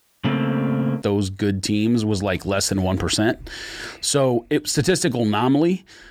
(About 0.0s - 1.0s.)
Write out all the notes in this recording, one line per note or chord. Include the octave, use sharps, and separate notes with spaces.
C#3 A3 A#3 C4